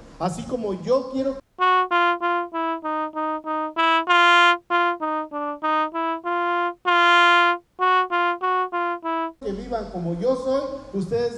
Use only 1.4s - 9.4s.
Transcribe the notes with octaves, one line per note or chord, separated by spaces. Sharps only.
F#4
F4
F4
E4
D#4
D#4
D#4
E4
F4
F4
D#4
D4
D#4
E4
F4
F4
F#4
F4
F#4
F4
E4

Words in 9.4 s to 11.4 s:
que vivan como yo soy, ustedes